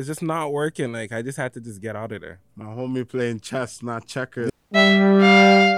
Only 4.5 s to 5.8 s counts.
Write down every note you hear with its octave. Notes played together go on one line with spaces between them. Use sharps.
G3 E5
F5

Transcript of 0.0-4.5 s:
It's just not working. Like I just had to just get out of there. My homie playing chess, not checkers.